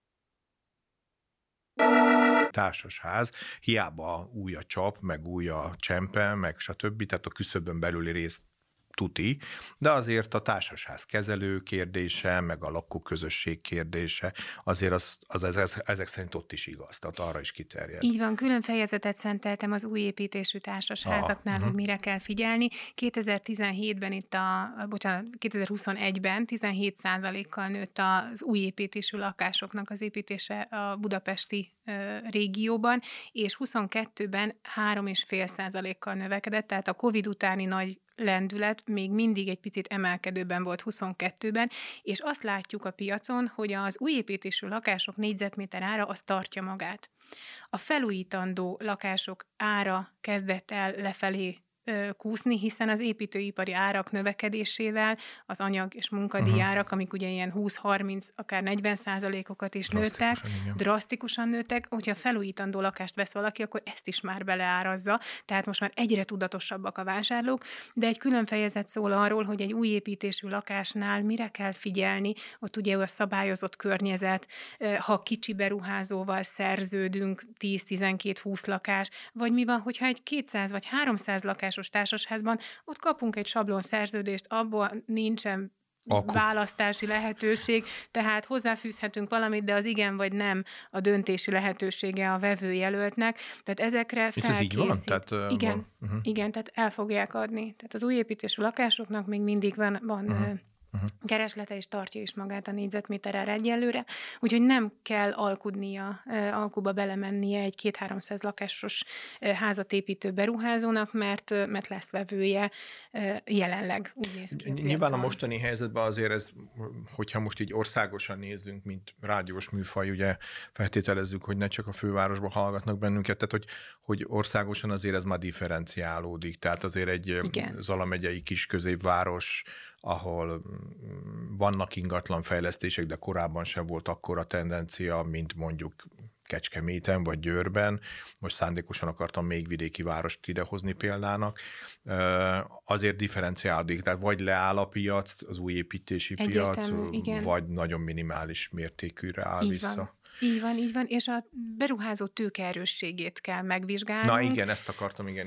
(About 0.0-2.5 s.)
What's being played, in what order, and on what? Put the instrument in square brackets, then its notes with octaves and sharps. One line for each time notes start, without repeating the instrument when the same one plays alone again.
[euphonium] B3 [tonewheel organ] D4 A#4 E5